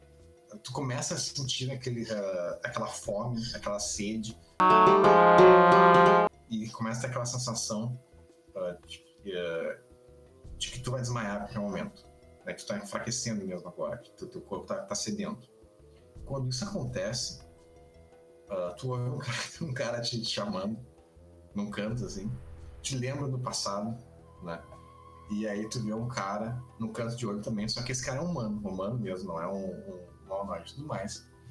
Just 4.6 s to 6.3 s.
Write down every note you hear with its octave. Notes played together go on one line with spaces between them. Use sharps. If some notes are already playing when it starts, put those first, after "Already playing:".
Already playing: F#3 D#4
A3
G3
F3 G#3
F#3
G3
G3
G#3